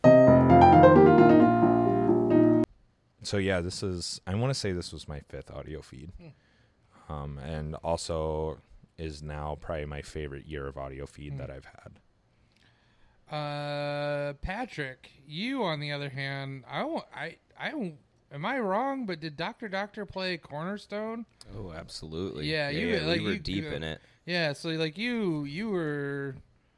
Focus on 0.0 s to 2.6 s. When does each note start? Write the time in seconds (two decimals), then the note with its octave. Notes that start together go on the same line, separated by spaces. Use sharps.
0.04 C3 D#5
0.27 F1
0.49 F2 F5
0.61 G5
0.72 D#3 F5
0.83 C5
0.94 A#3 G4
1.06 F4
1.18 A#1 F4
1.29 D#4
1.40 A#2 F4
1.62 A#1
1.85 G3
2.08 A#1
2.30 A#2 D#4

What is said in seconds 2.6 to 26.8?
so yeah this is I want to say this was my fifth Audiofeed um and also is now probably my favorite year of Audiofeed that I've had Uh, Patrick, you on the other hand, I won't, I I don't. Am I wrong? But did Doctor Doctor play Cornerstone? Oh, absolutely. Yeah, you- like, we were you- deep you- in it. Yeah, so like you you were